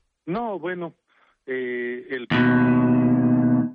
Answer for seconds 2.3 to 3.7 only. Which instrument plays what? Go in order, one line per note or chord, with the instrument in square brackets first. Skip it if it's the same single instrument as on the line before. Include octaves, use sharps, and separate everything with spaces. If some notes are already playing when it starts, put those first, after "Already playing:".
[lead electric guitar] D#2 B2